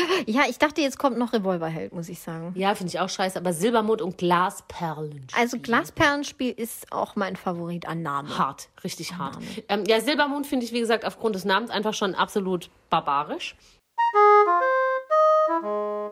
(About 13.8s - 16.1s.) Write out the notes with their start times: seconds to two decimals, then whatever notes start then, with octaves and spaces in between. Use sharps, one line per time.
13.98 A#5
14.14 G#4
14.46 F4
14.61 C5
15.10 D#5
15.48 E4
15.62 G#3